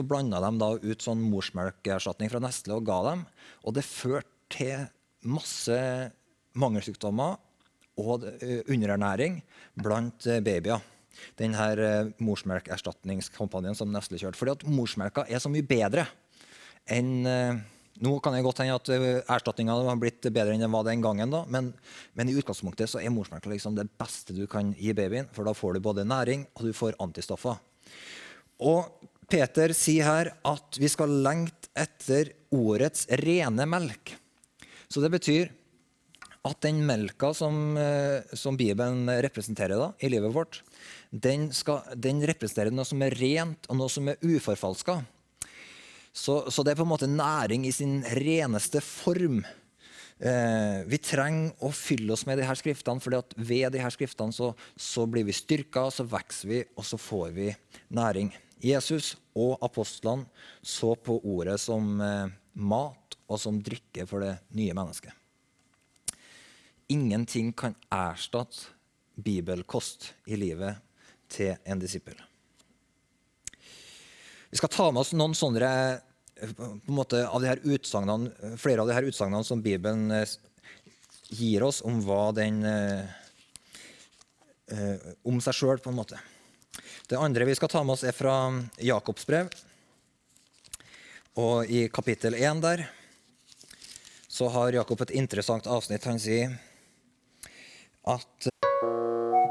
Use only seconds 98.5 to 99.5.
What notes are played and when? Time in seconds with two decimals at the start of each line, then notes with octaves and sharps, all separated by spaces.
98.63 B4 C#5
98.83 A#2
99.32 F#5